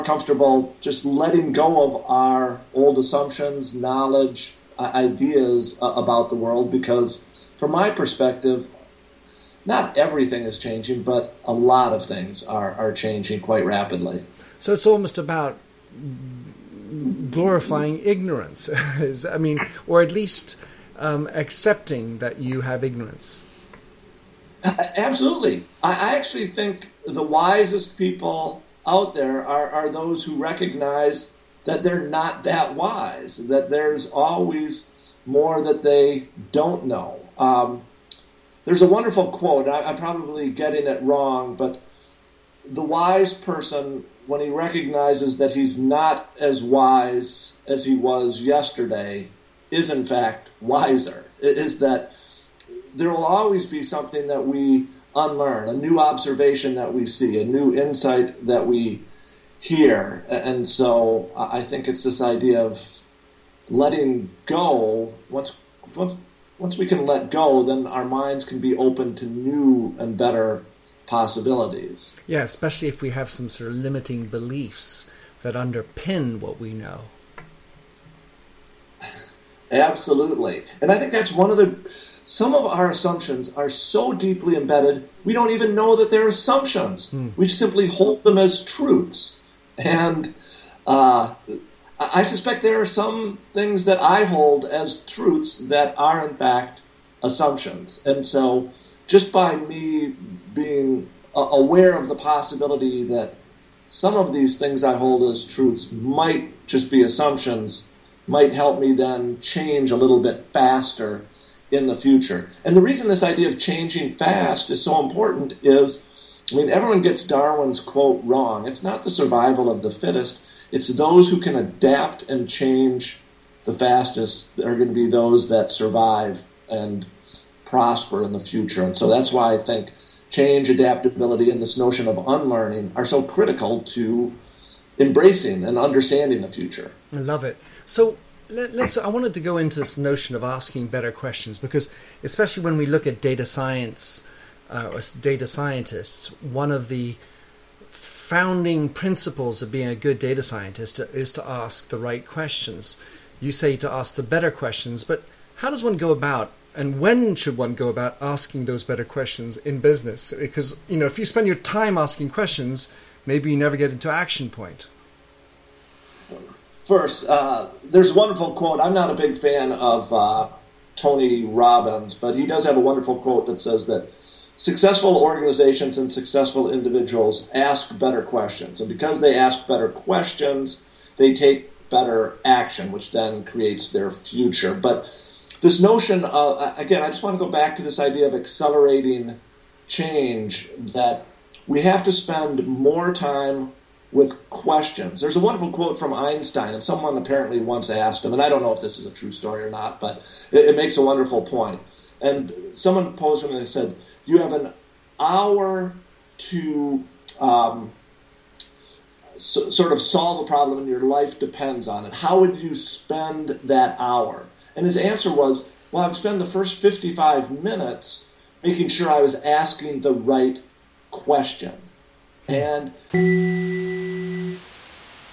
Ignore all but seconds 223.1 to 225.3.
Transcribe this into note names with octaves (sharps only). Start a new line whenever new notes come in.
F3 F#4 B6